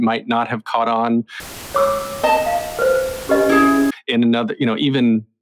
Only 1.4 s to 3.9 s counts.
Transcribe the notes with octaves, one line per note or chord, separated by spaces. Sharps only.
C#5 D6 E6
D#5 A5
F5
B4 C5
C#4 G4 B4 D#5
E4 G#4